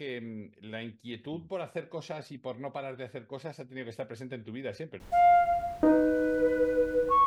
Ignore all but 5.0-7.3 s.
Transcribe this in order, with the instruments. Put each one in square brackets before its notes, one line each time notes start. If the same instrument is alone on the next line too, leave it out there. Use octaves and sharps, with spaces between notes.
[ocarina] F5
[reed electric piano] D#4 [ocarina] B4
[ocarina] C#6